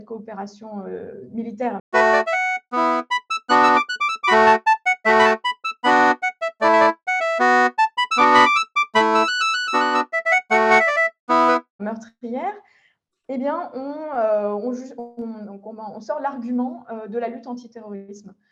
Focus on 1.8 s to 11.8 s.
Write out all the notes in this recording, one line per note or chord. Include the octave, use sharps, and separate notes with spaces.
A3 F#4 B4
D5
E5
F#5
B3 E4
B5
E6
B3 D4 F#4 F#6
E6
D6
F#6
D6
E6
D6
A3 F#4 B5
A5
A5
F#5
A3 F#4 E5
B5
A5
B5
E6
B3 D4 F#4 B5
F#5
E5
A3 E4 D5
E5
D5
F#5
E5
B3 F#4
A5
B5
E6
B3 D4 F#4 D6
B5
D6
E6
D6
A3 B5
E4
E6
F#6
E6
F#6
E6
B3 D4 F#4
F#6
E6
E5
E5
F#5
A3 F#4 F#5
F#5
E5
D5
E5
B3 E4
B4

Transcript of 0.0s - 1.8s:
coopération militaire